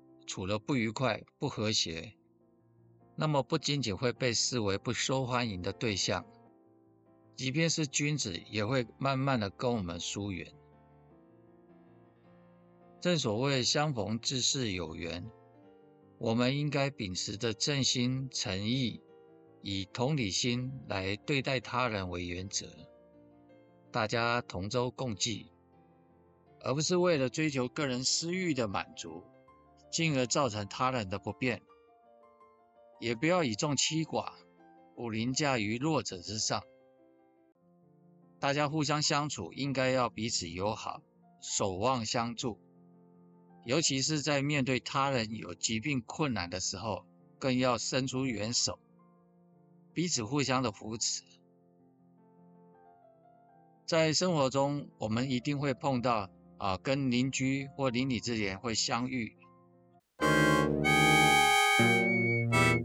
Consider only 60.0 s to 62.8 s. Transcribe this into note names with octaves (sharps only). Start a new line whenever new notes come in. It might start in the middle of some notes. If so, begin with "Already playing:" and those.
D2 D#3 C#4 C5
G#4 G5 C#7
A#2 F#3
E2 G3 E5 C#7